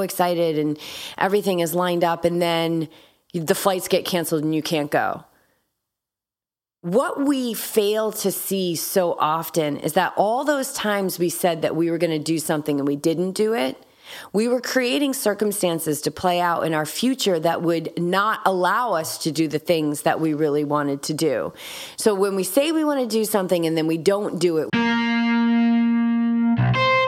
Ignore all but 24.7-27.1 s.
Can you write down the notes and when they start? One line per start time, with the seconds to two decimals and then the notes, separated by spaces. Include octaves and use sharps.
24.74 A#3
26.58 B1
26.75 C5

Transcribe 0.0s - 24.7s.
excited, and everything is lined up, and then the flights get canceled and you can't go. What we fail to see so often is that all those times we said that we were going to do something and we didn't do it, we were creating circumstances to play out in our future that would not allow us to do the things that we really wanted to do. So when we say we want to do something and then we don't do it,